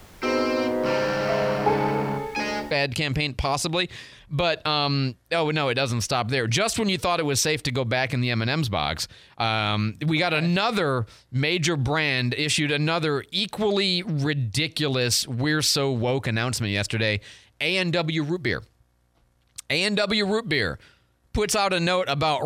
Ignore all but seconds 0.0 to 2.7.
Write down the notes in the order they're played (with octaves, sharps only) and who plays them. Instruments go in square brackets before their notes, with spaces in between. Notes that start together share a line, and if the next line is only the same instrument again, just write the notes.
[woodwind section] G#2 [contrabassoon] B2 [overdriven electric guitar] C4
[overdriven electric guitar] C#2 G3
[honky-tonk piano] E5
[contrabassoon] C#3 [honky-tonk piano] G#4 A4
[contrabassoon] D2 [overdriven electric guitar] D#5 G#5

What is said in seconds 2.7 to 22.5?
ad campaign, possibly. But um, oh no, it doesn't stop there. Just when you thought it was safe to go back in the M and M's box, um, we got another major brand issued another equally ridiculous "We're so woke" announcement yesterday. A and W root beer. A and W root beer puts out a note about